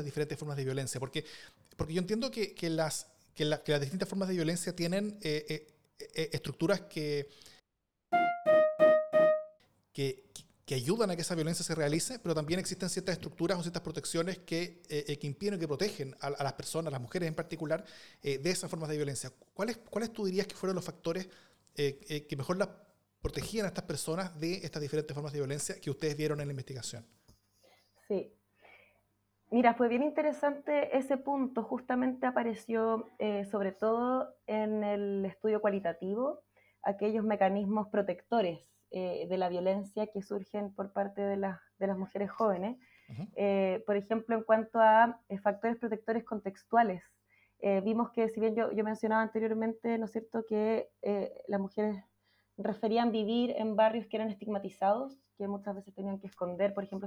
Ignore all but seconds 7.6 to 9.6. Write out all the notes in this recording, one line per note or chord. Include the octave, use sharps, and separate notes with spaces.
F5
D#5
D#5
D#5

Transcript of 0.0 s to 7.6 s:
diferentes formas de violencia? Porque, porque yo entiendo que, que las, que, las distintas formas de violencia tienen eh, eh, estructuras que,